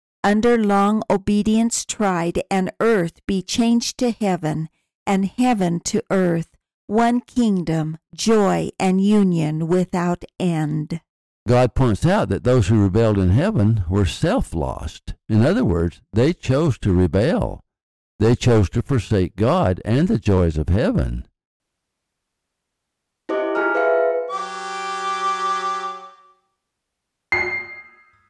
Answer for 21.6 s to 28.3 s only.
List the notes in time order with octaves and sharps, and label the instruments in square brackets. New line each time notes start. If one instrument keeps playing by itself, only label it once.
[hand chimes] E4 G4 C5 D#5 D6
F4 G#4 G#5 A#5 F6
B4 C5 E5 F5 C#7
[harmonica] F#3 G4 D6
[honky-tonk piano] C7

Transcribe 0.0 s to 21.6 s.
Under long obedience tried, and earth be changed to heaven, and heaven to earth, one kingdom, joy and union without end. God points out that those who rebelled in heaven were self lost. In other words, they chose to rebel. They chose to forsake God and the joys of heaven.